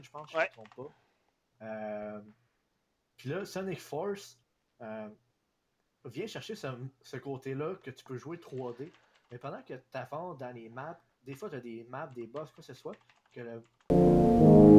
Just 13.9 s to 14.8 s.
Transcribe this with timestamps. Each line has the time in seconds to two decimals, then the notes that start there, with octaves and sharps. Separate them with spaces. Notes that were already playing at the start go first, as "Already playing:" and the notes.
Already playing: F2 D3 F3
14.05 A#3
14.38 G#2 D#3